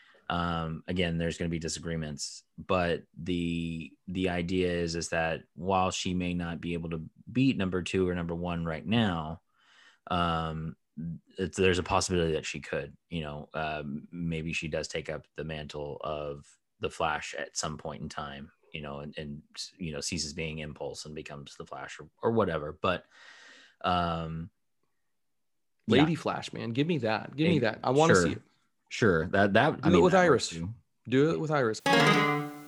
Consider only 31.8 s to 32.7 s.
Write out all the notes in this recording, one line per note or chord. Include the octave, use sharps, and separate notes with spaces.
C#4
A#3
D3
G#3
D3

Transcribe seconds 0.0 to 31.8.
Um, again, there's going to be disagreements, but the the idea is is that while she may not be able to beat number two or number one right now, um, there's a possibility that she could. You know, um, maybe she does take up the mantle of the Flash at some point in time. You know, and, and you know ceases being Impulse and becomes the Flash or, or whatever. But um, yeah. Lady Flash, man, give me that. Give me that. I want to sure. see it. Sure, that that Do it with Iris. Do it with Iris.